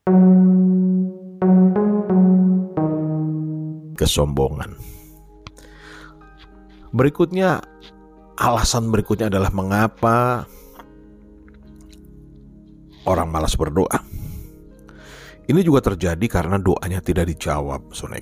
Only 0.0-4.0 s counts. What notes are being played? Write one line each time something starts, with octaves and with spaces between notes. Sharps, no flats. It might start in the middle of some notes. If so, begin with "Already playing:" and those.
F#3
F#3
G#3
F#3
D#3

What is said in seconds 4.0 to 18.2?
kesombongan. Berikutnya alasan berikutnya adalah mengapa orang malas berdoa. Ini juga terjadi karena doanya tidak dijawab, sunai